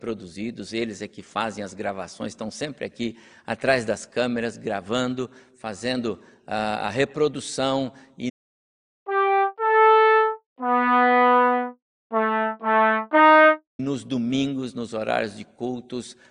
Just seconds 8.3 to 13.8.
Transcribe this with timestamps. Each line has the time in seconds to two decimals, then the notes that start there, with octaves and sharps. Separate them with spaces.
9.09 G4
9.60 A4
10.61 B3
12.13 A3
12.63 A3
13.13 D#4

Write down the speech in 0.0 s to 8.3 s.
produzidos. Eles é que fazem as gravações, estão sempre aqui atrás das câmeras, gravando, fazendo a, a reprodução e